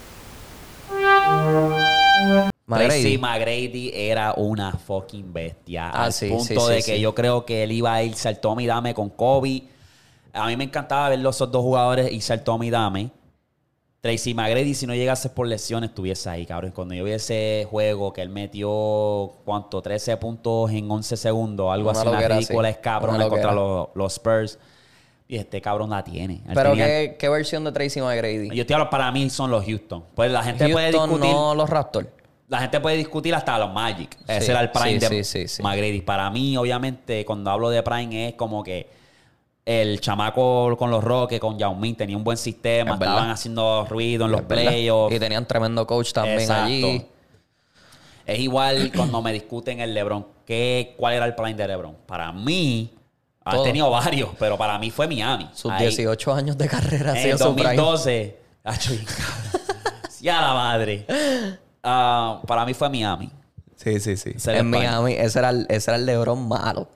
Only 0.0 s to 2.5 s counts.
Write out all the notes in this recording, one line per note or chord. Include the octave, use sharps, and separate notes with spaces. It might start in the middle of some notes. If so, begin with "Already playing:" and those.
G4
D#3
G5
G3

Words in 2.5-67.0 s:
McGrady. Tracy McGrady era una fucking bestia. Ah, al sí, punto sí, de que yo creo que él iba a irse al Tommy Dame con Kobe. A mí me encantaba ver los dos jugadores irse al Tommy Dame. Tracy McGrady, si no llegase por lesiones, estuviese ahí, cabrón. Cuando yo vi ese juego que él metió, ¿cuánto? 13 puntos en 11 segundos, algo Una así, una ridícula sí. es cabrón contra los, los Spurs. Y este cabrón la tiene. Él Pero tenía- ¿qué, qué versión de Tracy McGrady? yo estoy hablando, para mí son los Houston. Pues la gente puede Houston, discutir. no los Raptors. La gente puede discutir hasta los Magic. Ese Sí, era el prime sí, de sí. McGrady. Para mí, obviamente, cuando hablo de prime es como que el chamaco con los Rockets, con Yao Ming, tenía un buen sistema. Es verdad. Estaban haciendo ruido en los playoffs. Y tenían tremendo coach también Exacto. allí. Es igual cuando me discuten el LeBron. ¿Qué, ¿Cuál era el prime de LeBron? Para mí, ha tenido varios, pero para mí fue Miami. Sus Ahí. 18 años de carrera ha En el su prime. 2012. Acho, bien cabrón. ya la madre. Ah, para mí fue Miami. Sí, sí, sí. En el. Miami, ese era, el, ese era el LeBron malo.